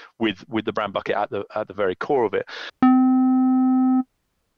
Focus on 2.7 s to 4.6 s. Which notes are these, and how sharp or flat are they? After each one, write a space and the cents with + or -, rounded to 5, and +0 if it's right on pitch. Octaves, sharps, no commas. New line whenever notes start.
C4 -25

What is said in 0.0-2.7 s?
with with the brand bucket at the at the very core of it.